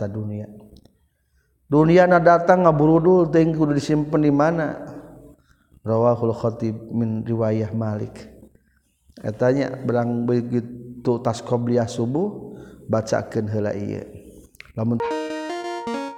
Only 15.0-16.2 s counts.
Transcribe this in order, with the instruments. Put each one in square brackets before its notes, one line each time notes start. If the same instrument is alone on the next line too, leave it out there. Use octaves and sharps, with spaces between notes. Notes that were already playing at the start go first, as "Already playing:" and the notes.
Already playing: [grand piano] A#4
[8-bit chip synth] D#4
D#4
F4
F4
A#3
C#4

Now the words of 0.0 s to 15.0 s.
ta dunia? Dunia na datang ngaburudul teuing kudu disimpen di mana? Rawahul khatib min riwayah Malik. Katanya berang begitu tas qobliyah subuh bacakeun heula ieu. Lamun